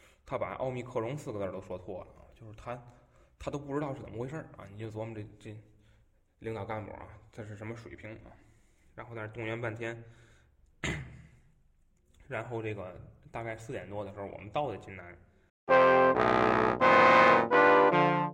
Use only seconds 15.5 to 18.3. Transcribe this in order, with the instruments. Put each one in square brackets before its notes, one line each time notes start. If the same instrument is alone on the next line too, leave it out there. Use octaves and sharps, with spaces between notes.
[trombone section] F2 C3 G4 C5
B1 A2
F#2 A#2 D#3 E3 B3 C5
D#2 D4 F4 G4 B4
D3 F3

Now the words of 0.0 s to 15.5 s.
他把奥密克戎四个字都说错了，就是他他都不知道是怎么回事啊！你就琢磨这这领导干部啊，他是什么水平啊？然后在那动员半天，然后这个大概四点多的时候，我们到的津南。